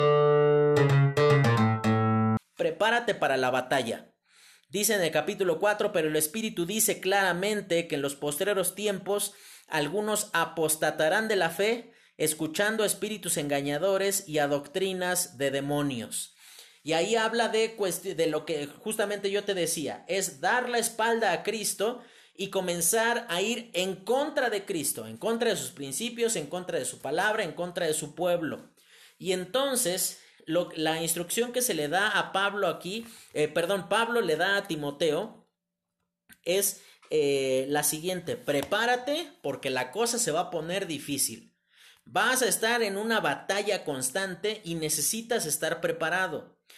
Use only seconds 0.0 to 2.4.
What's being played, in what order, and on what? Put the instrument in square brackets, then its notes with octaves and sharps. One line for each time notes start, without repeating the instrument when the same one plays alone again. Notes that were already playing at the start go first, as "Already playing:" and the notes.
Already playing: [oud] D3
C#3
C#3
D3
C#3
A#2
A2
A2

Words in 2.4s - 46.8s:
prepárate para la batalla. Dice en el capítulo 4, pero el Espíritu dice claramente que en los postreros tiempos algunos apostatarán de la fe escuchando a espíritus engañadores y a doctrinas de demonios. Y ahí habla de, de lo que justamente yo te decía, es dar la espalda a Cristo y comenzar a ir en contra de Cristo, en contra de sus principios, en contra de su palabra, en contra de su pueblo. Y entonces la instrucción que se le da a Pablo aquí, eh, perdón, Pablo le da a Timoteo, es eh, la siguiente, prepárate porque la cosa se va a poner difícil. Vas a estar en una batalla constante y necesitas estar preparado.